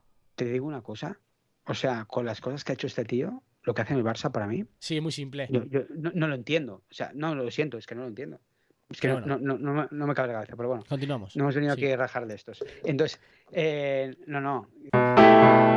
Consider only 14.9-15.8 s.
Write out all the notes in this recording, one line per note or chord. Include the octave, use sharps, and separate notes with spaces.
B2
A3 E4 G4
B2